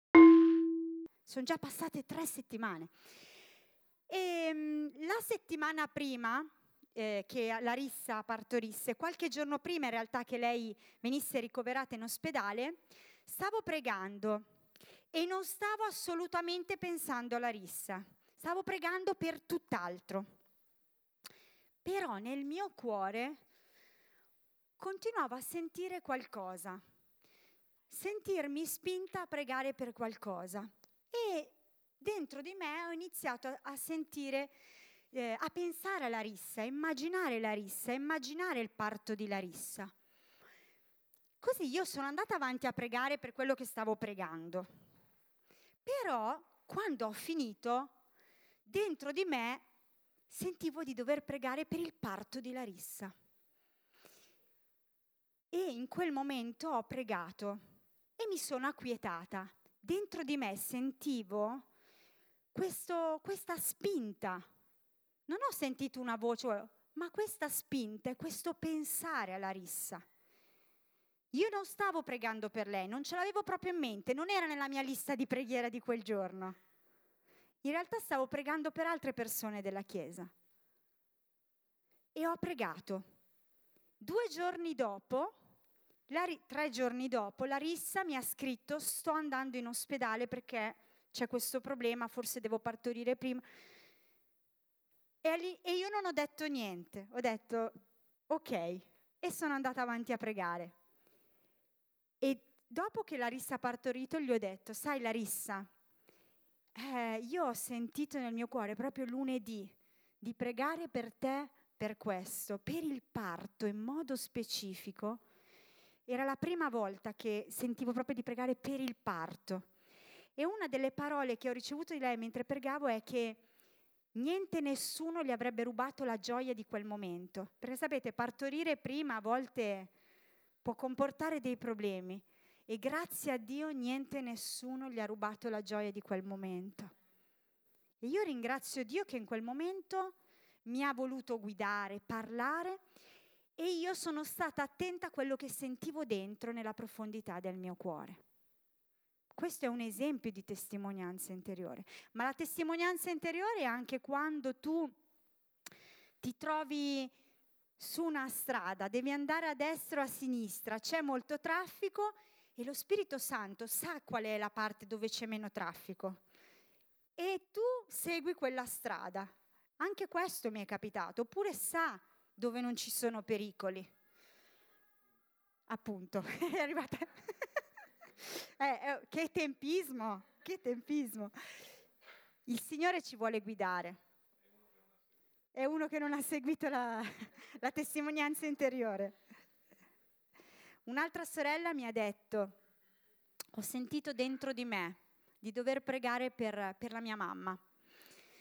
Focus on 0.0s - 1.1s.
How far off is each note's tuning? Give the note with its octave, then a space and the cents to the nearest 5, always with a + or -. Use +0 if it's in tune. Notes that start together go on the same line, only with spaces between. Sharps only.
E4 -5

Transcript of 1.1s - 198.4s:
sono già passate tre settimane. E ehm, la settimana prima eh, che Larissa partorisse, qualche giorno prima in realtà che lei venisse ricoverata in ospedale, stavo pregando e non stavo assolutamente pensando a Larissa, stavo pregando per tutt'altro. Però nel mio cuore continuavo a sentire qualcosa, sentirmi spinta a pregare per qualcosa. E dentro di me ho iniziato a sentire, eh, a pensare a Larissa, a immaginare Larissa, a immaginare il parto di Larissa. Così io sono andata avanti a pregare per quello che stavo pregando. Però quando ho finito, dentro di me sentivo di dover pregare per il parto di Larissa. E in quel momento ho pregato e mi sono acquietata. Dentro di me sentivo questo, questa spinta. Non ho sentito una voce, ma questa spinta e questo pensare a Larissa. Io non stavo pregando per lei, non ce l'avevo proprio in mente, non era nella mia lista di preghiera di quel giorno. In realtà stavo pregando per altre persone della Chiesa. E ho pregato. Due giorni dopo, tre giorni dopo, Larissa mi ha scritto sto andando in ospedale perché c'è questo problema, forse devo partorire prima. E, io non ho detto niente, ho detto ok e sono andata avanti a pregare. E dopo che Larissa ha partorito gli ho detto, sai Larissa, eh, io ho sentito nel mio cuore proprio lunedì di pregare per te per questo, per il parto in modo specifico. Era la prima volta che sentivo proprio di pregare per il parto. E una delle parole che ho ricevuto di lei mentre pregavo è che niente nessuno gli avrebbe rubato la gioia di quel momento. Perché sapete, partorire prima a volte può comportare dei problemi e grazie a Dio niente nessuno gli ha rubato la gioia di quel momento. E io ringrazio Dio che in quel momento mi ha voluto guidare, parlare e io sono stata attenta a quello che sentivo dentro nella profondità del mio cuore. Questo è un esempio di testimonianza interiore, ma la testimonianza interiore è anche quando tu ti trovi su una strada, devi andare a destra o a sinistra, c'è molto traffico e lo Spirito Santo sa qual è la parte dove c'è meno traffico e tu segui quella strada. Anche questo mi è capitato, oppure sa dove non ci sono pericoli. Appunto, è arrivata. eh, eh, che tempismo, che tempismo. Il Signore ci vuole guidare è uno che non ha seguito la, la testimonianza interiore. Un'altra sorella mi ha detto, ho sentito dentro di me di dover pregare per, per la mia mamma,